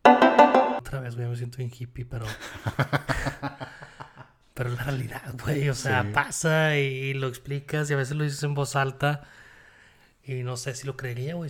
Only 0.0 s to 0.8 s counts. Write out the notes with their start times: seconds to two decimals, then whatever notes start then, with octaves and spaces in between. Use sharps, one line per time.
0.05 B3 D4
0.22 C4 E4
0.39 B3 D4
0.54 C4